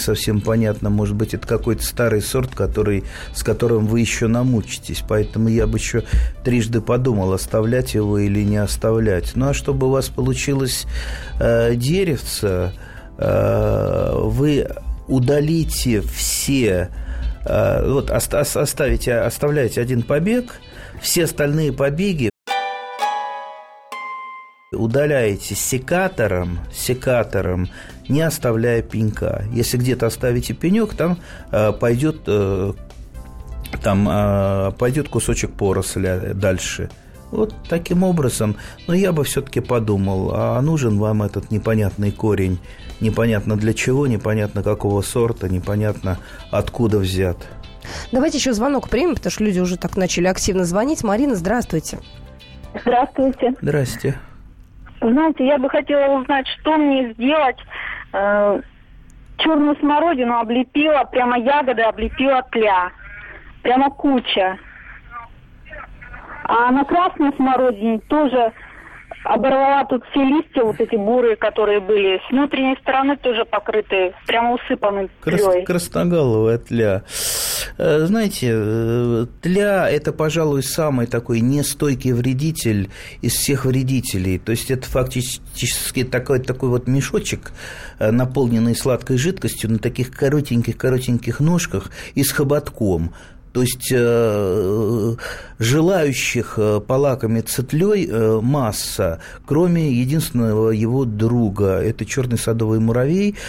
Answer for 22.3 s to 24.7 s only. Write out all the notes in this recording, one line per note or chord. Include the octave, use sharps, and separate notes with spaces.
B4 D5 G5 B5
C#5 D#5 G#5 B5
C6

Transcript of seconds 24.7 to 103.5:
удаляете секатором, секатором, не оставляя пенька. Если где-то оставите пенек, там э, пойдет э, там пойдет кусочек поросли дальше. Вот таким образом, но я бы все-таки подумал, а нужен вам этот непонятный корень, непонятно для чего, непонятно какого сорта, непонятно откуда взят. Давайте еще звонок примем, потому что люди уже так начали активно звонить. Марина, здравствуйте. Здравствуйте. Здрасте. Знаете, я бы хотела узнать, что мне сделать. Э, черную смородину облепила, прямо ягоды облепила тля. Прямо куча. А на красной смородине тоже оборвала тут все листья, вот эти бурые, которые были. С внутренней стороны тоже покрыты, прямо усыпаны тлей. Красноголовая тля. Э, знаете, э, тля– это, пожалуй, самый такой нестойкий вредитель из всех вредителей. То есть, это фактически такой, такой вот мешочек, э, наполненный сладкой жидкостью на таких коротеньких-коротеньких ножках и с хоботком– То есть э, желающих э, полакомиться тлей э, масса, кроме единственного его друга. Это черный садовый муравей,